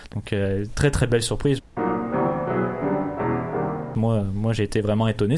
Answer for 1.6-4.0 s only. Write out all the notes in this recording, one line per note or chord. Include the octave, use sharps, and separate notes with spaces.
C2 A#2 F#3 A#3 D#4
D2 C3 E3 G3 B3
B2 F#3 B3 E4 G#4
F#2 D3 G3
E2 B2 G#3 C#4 E4
C2 C3 D#3 G3 A#3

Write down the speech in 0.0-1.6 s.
Donc, euh, très très belle surprise.